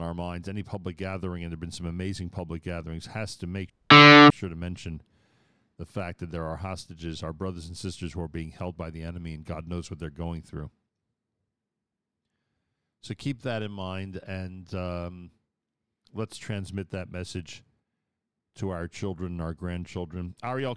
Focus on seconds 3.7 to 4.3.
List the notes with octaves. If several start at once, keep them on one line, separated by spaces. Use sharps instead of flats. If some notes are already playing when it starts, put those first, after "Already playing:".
D3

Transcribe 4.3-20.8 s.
sure to mention the fact that there are hostages, our brothers and sisters who are being held by the enemy, and God knows what they're going through. So keep that in mind, and um, let's transmit that message to our children and our grandchildren. Ariel